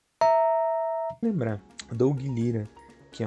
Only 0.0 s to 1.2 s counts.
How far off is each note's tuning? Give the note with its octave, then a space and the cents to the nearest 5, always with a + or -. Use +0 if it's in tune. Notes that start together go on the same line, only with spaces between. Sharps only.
E5 -5 A#5 -10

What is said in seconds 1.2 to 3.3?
lembrar, Doug Lira, que é